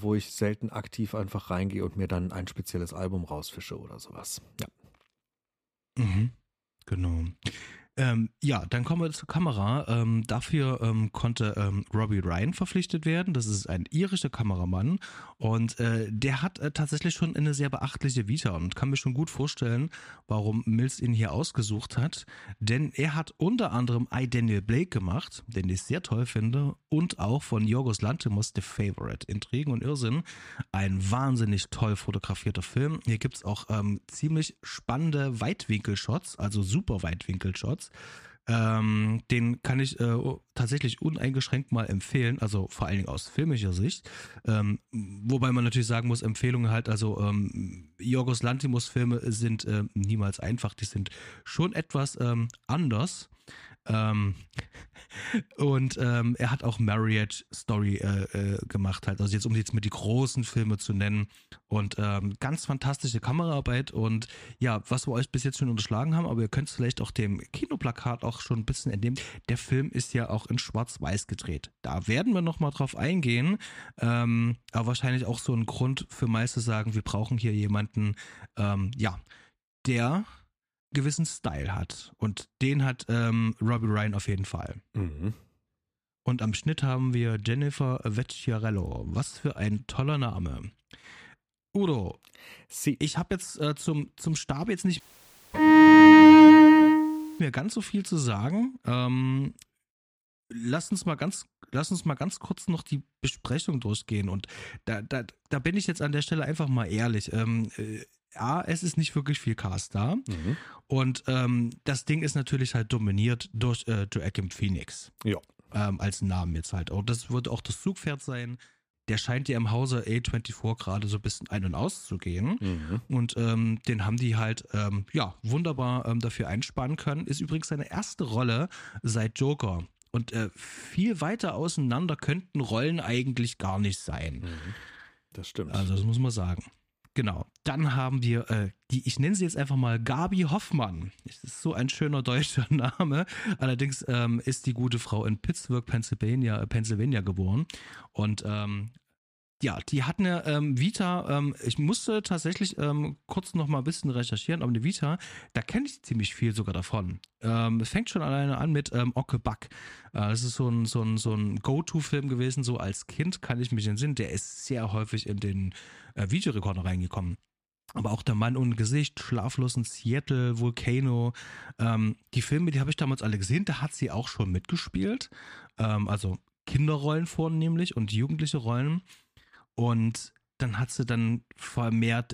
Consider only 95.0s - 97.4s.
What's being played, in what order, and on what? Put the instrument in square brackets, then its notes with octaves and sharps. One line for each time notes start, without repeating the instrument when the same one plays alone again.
[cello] D#4